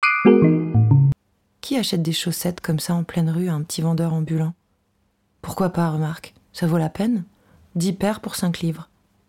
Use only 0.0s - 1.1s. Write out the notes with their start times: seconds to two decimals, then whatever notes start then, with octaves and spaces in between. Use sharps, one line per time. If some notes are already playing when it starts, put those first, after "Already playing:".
0.03 D6 D#6 F#6 C7 D7 D#7
0.25 G#3 B3 F#4 G#4 A#4
0.42 E3 D#4
0.74 A2
0.91 C#3